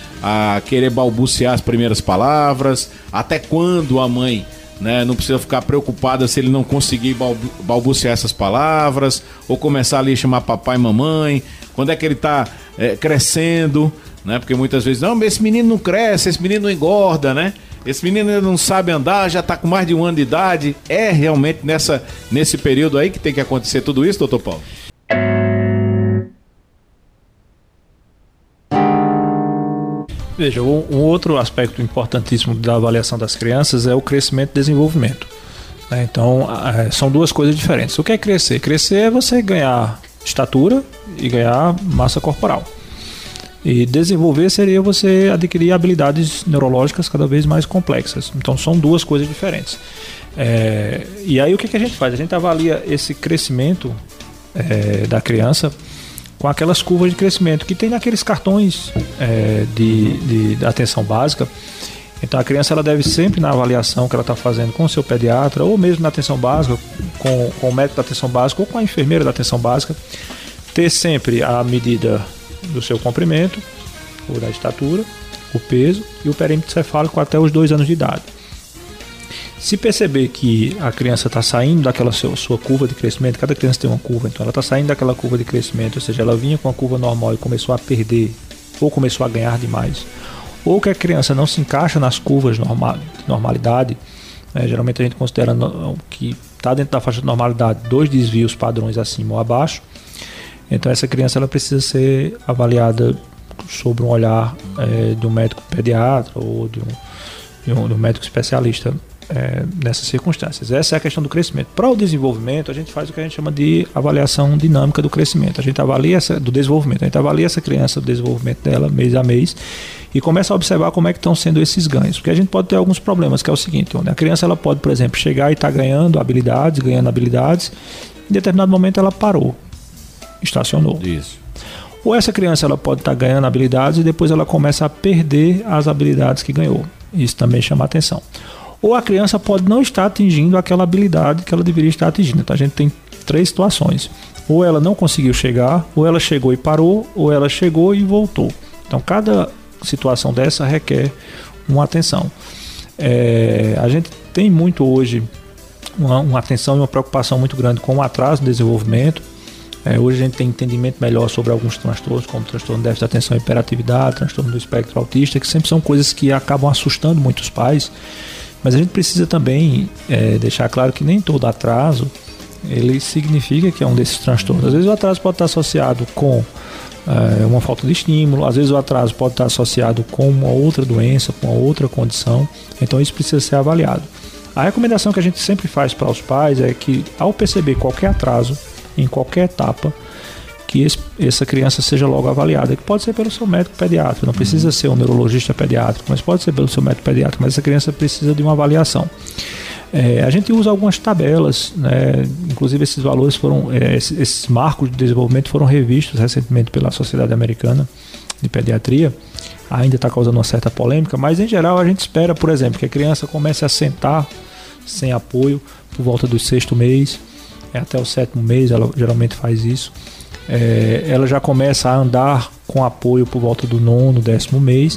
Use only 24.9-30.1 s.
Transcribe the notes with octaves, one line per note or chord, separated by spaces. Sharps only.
G#2 F#3 B3 B4 C#5 E5
D3 D#3 G#3 G4